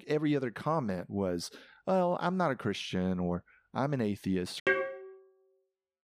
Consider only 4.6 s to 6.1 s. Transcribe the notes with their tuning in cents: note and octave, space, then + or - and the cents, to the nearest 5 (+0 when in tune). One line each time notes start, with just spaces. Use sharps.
G4 -45 C#5 -45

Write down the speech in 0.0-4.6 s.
every other comment was, "Well, I'm not a Christian," or "I'm an atheist,"